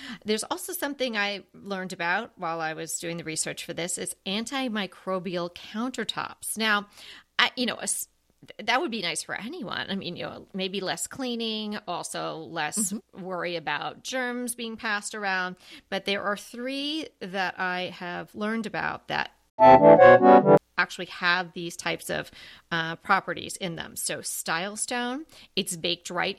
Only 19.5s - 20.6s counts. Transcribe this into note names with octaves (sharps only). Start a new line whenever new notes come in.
E2 C3 C4 E5 A5
E3 A3 D4
B2 C5 C#5 F#5
G3 B3 C#4 F#4
D3 E3 G3